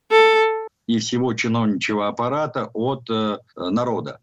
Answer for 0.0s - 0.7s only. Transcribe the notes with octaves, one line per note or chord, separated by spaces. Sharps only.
A4